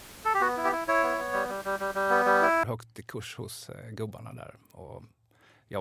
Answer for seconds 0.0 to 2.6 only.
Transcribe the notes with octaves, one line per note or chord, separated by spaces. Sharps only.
A4
G4
B3 F#4
E4
G4
E4
E4 C#5
B3
B3
G3
G3
G3
G3
G3
B3
G3
E4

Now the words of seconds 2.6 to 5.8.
högt i kurs hos eh, gubbarna där. Och jag